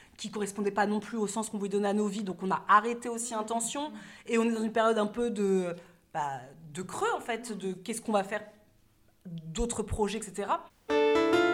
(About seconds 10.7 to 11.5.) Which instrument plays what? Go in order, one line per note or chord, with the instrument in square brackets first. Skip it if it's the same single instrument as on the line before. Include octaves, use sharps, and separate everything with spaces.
[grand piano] D4 [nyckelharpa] A4
[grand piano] E4
F4